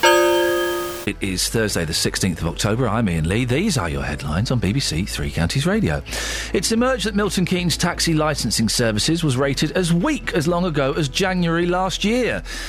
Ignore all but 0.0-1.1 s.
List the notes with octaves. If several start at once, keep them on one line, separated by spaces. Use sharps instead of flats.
F4 C5 D5 D#6 G#6 G7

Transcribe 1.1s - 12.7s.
It is Thursday, the 16th of October. I'm Iain Lee. These are your headlines on BBC Three Counties Radio. It's emerged that Milton Keynes taxi licensing services was rated as weak as long ago as January last year.